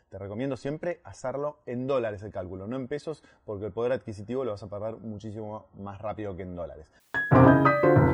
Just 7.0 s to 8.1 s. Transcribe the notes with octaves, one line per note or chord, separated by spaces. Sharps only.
G#6
E1 B1 F#2 C3 C4 D6
C#3 E4 D#5 G6
D5 D#6 G6 B6
D3 F4 F#4 C5
F1 C#2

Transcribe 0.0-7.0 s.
Te recomiendo siempre hacerlo en dólares el cálculo, no en pesos, porque el poder adquisitivo lo vas a pagar muchísimo más rápido que en dólares.